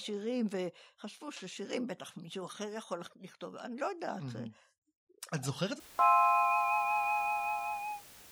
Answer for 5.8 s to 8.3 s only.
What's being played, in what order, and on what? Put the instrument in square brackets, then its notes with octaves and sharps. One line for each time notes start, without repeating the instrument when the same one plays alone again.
[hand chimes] F5 C6 E6 [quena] G#5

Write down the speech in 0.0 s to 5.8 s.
שירים, וחשבו ששירים בטח מישהו אחר יכול לכתוב, אני לא יודעת. את זוכרת